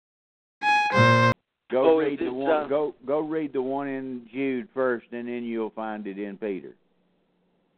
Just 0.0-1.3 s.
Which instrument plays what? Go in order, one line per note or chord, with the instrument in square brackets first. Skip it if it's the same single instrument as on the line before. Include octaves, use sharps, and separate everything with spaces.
[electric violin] G#5
[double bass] A#2 [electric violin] C5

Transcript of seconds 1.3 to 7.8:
Go Oh, read the one. uh, Go go read the one in Jude first, and then you'll find it in Peter.